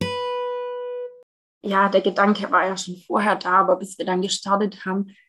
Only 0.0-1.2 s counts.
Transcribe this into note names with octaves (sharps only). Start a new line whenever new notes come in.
B4